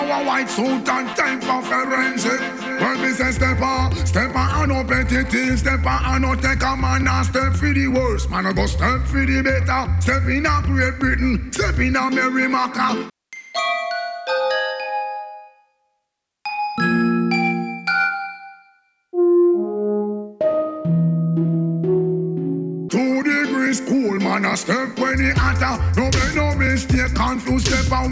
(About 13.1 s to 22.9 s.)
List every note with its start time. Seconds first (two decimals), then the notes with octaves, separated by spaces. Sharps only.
13.33 C7
13.55 E5 F5 C#6 D#6 B6 D7
13.91 F#6
14.27 C5 G#5 A5 D#6 F#6 G6
14.50 D#5 D#6 G#6 F#7
14.80 G#5
16.45 G#5
16.78 F3 A#3 E6 G#6 D#7
17.31 G5 D7
17.87 G5 F6 F#6
19.14 F4
19.55 G#3
20.41 D#5
20.85 E3
21.37 E4
21.84 F#4
22.37 C#4